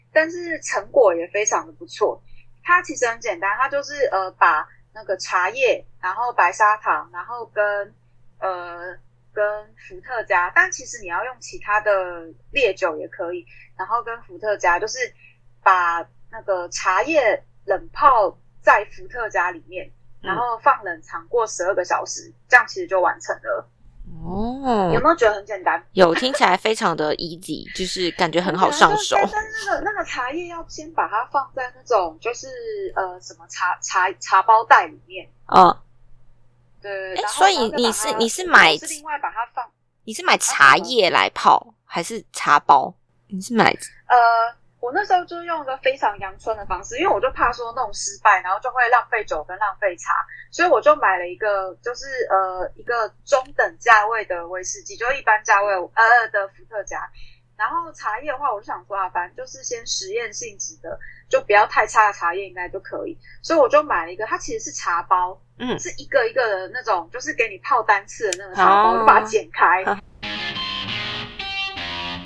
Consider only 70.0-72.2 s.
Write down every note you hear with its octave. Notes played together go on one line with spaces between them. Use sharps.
G#2
G#3 F4
G2 C6
A#2 G#3
G4
F2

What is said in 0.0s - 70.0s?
但是成果也非常的不错。它其实很简单，它就是呃把那个茶叶，然后白砂糖，然后跟呃跟伏特加，但其实你要用其他的烈酒也可以，然后跟伏特加，就是把。那个茶叶冷泡在伏特加里面，然后放冷藏过十二个小时，这样其实就完成了。哦，有没有觉得很简单？有，听起来非常的 easy， 就是感觉很好上手。但是那个那个茶叶要先把它放在那种就是呃什么茶茶茶包袋里面。哦，对。哎，所以你是你是买是另外把它放？你是买茶叶来泡还是茶包？你是买呃。我那时候就用一个非常阳春的方式，因为我就怕说弄失败，然后就会浪费酒跟浪费茶，所以我就买了一个，就是呃一个中等价位的威士忌，就一般价位呃的伏特加。然后茶叶的话，我就想说啊，反正就是先实验性质的，就不要太差的茶叶应该就可以。所以我就买了一个，它其实是茶包，嗯，是一个一个的那种，就是给你泡单次的那种茶包，就把它剪开，